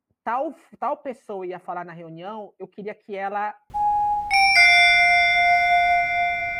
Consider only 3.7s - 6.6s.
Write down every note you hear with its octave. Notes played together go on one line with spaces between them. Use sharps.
G#5
G5 C#7 D7
F5 F#6 C7